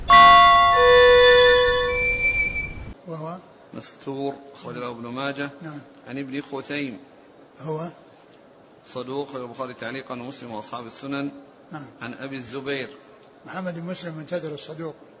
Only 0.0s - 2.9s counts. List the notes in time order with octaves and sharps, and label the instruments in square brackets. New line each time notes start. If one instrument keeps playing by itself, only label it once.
[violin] F5 [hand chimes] C#6 B6
[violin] B4 A6
D7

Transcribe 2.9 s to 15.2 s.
وهو مستور أخرج له ابن ماجه. نعم. عن ابن خثيم. هو صدوق البخاري تعليقا ومسلم وأصحاب السنن. نعم. عن أبي الزبير. محمد بن مسلم منتظر الصدوق